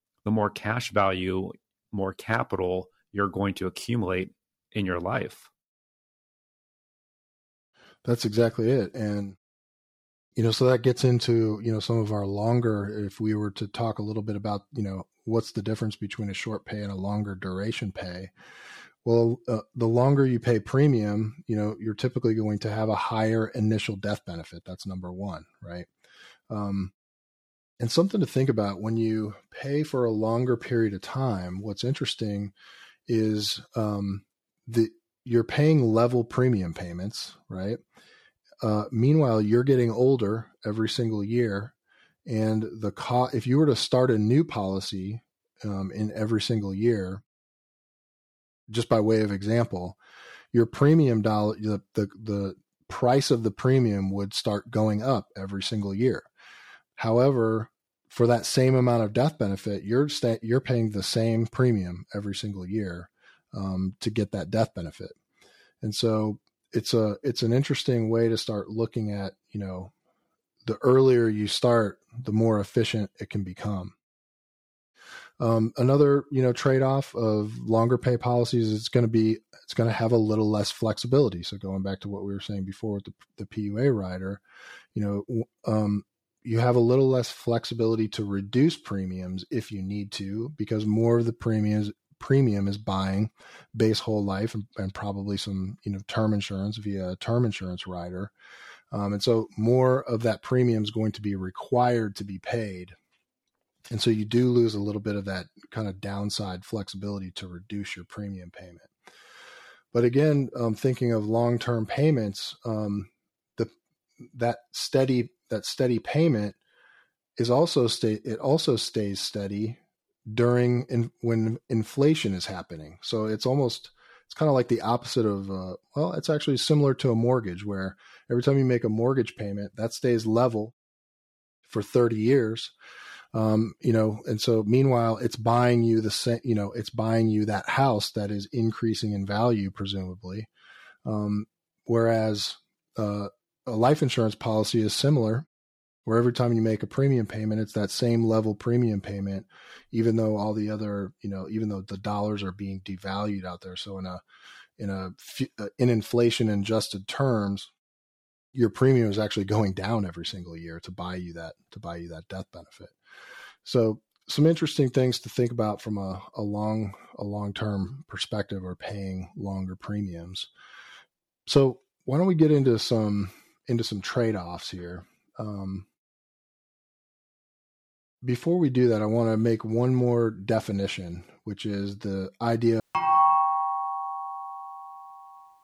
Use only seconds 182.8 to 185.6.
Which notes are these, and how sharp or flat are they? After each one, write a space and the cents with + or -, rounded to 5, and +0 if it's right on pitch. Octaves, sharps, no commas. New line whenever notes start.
G5 +0 A#5 +45 C#6 +0